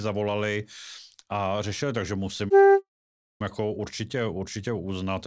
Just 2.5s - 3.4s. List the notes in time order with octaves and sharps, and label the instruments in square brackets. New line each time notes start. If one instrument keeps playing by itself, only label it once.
[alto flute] G4